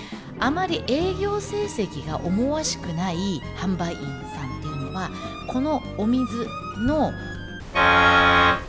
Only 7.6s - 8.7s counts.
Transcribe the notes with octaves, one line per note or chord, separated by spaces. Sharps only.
F2 F3 C#4 D#5 C#6